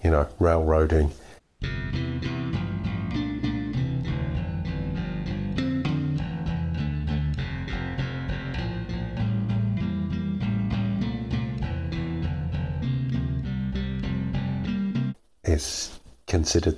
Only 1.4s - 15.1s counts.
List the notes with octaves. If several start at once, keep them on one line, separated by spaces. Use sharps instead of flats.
G1 F2 C3
E2 C3 E3
E2 C3 E3
A1 G2 F3
A1 G2 F3
C2 A#2 A3 D4
C2 A#2 A3 D4
E1 D2 C3 E3
E1 D2 C3 E3
G1 F2 E3
G1 F2 E3
G1 G2 F3
G1 G2 F3
F2 D3 F3 C4
F2 D3 F3 C4
F1 E2 E3
F1 E2 E3
D2 D3 A3
D2 D3 A3
F1 F2 C3
F1 F2 C3
F1 F2 C3
F1 F2 C3
A#1 A2 F3
A#1 A2 F3
A1 A2 G3
A1 A2 G3
F2 E3 G3 A#3
F2 E3 G3 A#3
A1 A2 G3
A1 A2 G3
C2 A#2 A3
C2 A#2 A3
F1 E2 E3
F1 E2 E3
F1 E2 D3
F1 E2 D3
D2 C3 F3 A#3
D2 C3 F3 A#3
C2 C3 G3
C2 C3 G3
F1 F2 C3 G3
F1 F2 C3 G3
E2 C3 G3 A#3
C3 G3 A#3